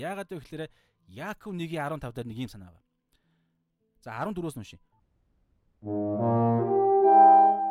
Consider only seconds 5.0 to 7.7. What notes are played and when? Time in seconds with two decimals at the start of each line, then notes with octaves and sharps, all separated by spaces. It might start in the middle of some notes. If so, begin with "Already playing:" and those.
5.84 G#2
6.17 A#2
6.60 G4
7.03 G#3 E4 G5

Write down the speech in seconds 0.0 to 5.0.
Яагаад вэ гэхээр Яаков 1:15 дээр нэг юм санаа байна. За 14-өөс нь уншия